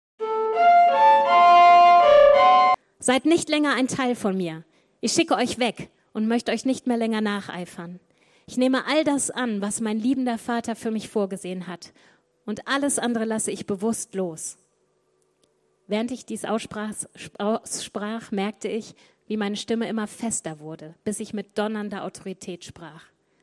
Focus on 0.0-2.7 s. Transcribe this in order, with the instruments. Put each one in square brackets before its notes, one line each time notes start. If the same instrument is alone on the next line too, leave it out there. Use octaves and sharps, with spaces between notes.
[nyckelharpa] A4
F5
C#5 A5
F5 C6
C#5 D5
F#5 C6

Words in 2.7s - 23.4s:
Seid nicht länger ein Teil von mir. Ich schicke euch weg und möchte euch nicht mehr länger nacheifern. Ich nehme all das an, was mein liebender Vater für mich vorgesehen hat, und alles andere lasse ich bewusst los. Während ich dies aussprach, aussprach, merkte ich, wie meine Stimme immer fester wurde, bis ich mit donnernder Autorität sprach.